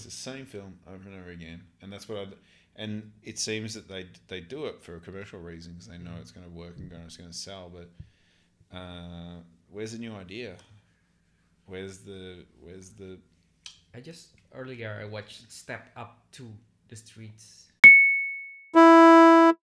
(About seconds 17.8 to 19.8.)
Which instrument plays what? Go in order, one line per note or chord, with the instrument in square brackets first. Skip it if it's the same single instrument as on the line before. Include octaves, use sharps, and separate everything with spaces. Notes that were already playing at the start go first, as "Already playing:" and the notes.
[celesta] C#7
[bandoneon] E4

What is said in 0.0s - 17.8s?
It's the same film over and over again, and that's what I. And it seems that they they do it for commercial reasons. They know it's going to work and it's going to sell. But uh, where's the new idea? Where's the where's the I just earlier I watched Step Up to the Streets.